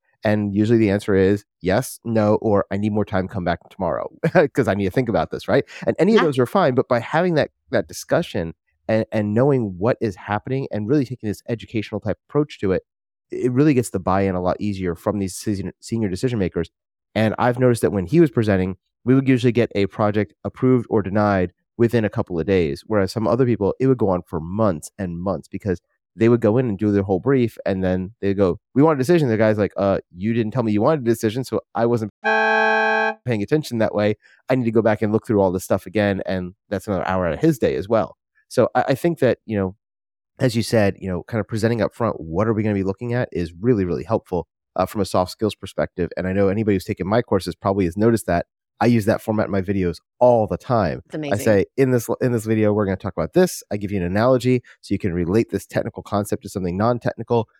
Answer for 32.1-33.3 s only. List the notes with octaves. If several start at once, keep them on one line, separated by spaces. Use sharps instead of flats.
A3 G5 G#5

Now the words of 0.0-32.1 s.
And usually the answer is yes, no, or I need more time, come back tomorrow because I need to think about this, right? And any yeah. of those are fine. But by having that that discussion and, and knowing what is happening and really taking this educational type approach to it, it really gets the buy-in a lot easier from these senior decision makers. And I've noticed that when he was presenting, we would usually get a project approved or denied within a couple of days, whereas some other people it would go on for months and months because they would go in and do their whole brief and then they go, We want a decision. The guy's like, uh, you didn't tell me you wanted a decision, so I wasn't